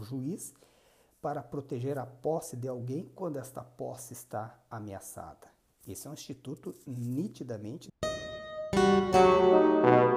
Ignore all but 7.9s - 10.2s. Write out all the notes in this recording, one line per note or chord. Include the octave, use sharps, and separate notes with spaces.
D#5
G3 F#4
F#3 A3 F#4 G4
D#4
B2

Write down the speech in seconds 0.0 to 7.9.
juiz para proteger a posse de alguém quando esta posse está ameaçada. Esse é um instituto nitidamente